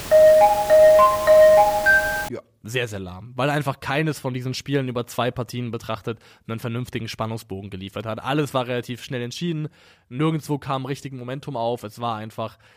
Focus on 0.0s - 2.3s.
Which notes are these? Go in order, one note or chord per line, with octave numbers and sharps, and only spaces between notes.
D#5
G#5
D#5
C6
D#5
G#5
G6